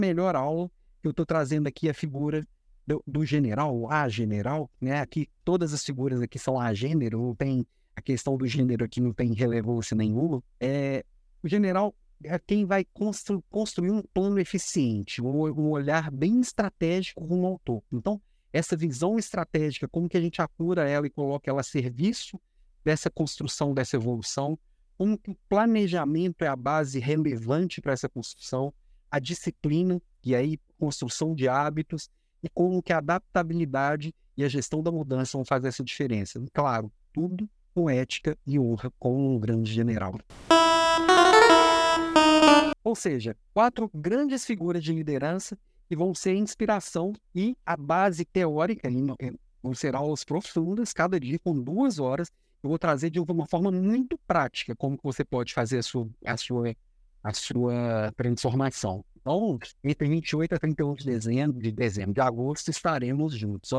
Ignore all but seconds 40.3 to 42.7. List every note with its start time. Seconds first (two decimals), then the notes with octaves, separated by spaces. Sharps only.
40.51 E4
41.09 F#4
41.17 F4
41.25 F#4
41.33 A4
41.42 A#4
41.50 E4
42.16 D#4
42.43 D#4
42.47 D4